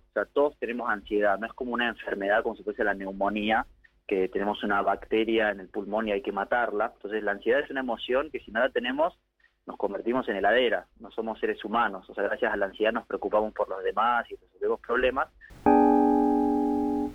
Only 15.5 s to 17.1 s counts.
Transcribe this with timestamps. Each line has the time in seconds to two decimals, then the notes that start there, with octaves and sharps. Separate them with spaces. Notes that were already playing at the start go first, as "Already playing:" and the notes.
15.66 B3 D4 G#4 G5 G#5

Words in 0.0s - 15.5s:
O sea, todos tenemos ansiedad, no es como una enfermedad como si la neumonía, que tenemos una bacteria en el pulmón y hay que matarla. Entonces la ansiedad es una emoción que si no la tenemos nos convertimos en heladera, no somos seres humanos, o sea, gracias a la ansiedad nos preocupamos por los demás y resolvemos problemas.